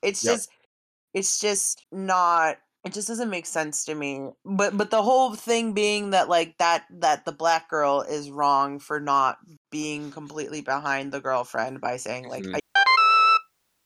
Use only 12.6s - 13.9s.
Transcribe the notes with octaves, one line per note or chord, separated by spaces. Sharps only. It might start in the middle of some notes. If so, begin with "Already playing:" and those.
G5
C6
E6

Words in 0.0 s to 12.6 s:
It's yep. just it's just not it just doesn't make sense to me. But but the whole thing being that like that that the black girl is wrong for not being completely behind the girlfriend by saying like, mm-hmm.